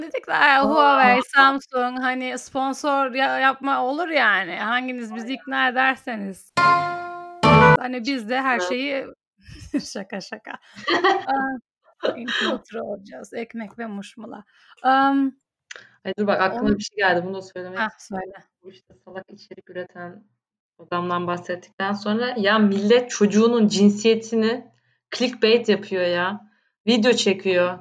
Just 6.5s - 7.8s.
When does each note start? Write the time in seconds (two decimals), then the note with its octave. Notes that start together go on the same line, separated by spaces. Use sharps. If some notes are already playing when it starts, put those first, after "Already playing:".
6.57 F4
7.43 E2 D#3 A3 B3 D5
7.61 B4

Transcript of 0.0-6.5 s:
dedik de "Aa, Huawei, Samsung hani sponsor ya- yapma olur yani. Hanginiz bizi ikna ederseniz.